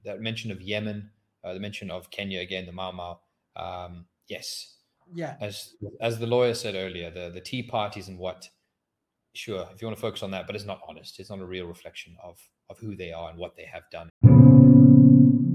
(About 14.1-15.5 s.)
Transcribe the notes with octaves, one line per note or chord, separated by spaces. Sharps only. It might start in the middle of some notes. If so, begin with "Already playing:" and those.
A#2 C#3 F3 B3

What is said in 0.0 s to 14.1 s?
That mention of Yemen, uh, the mention of Kenya again, the Mau Mau. Um, yes. Yeah. As as the lawyer said earlier, the the tea parties and what. Sure, if you want to focus on that, but it's not honest. It's not a real reflection of of who they are and what they have done